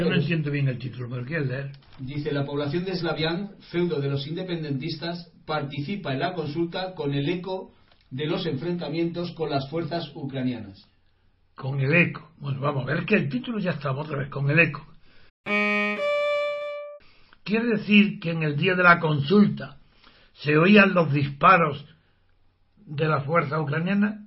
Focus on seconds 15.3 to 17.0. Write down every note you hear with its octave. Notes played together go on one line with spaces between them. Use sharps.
G#3
D5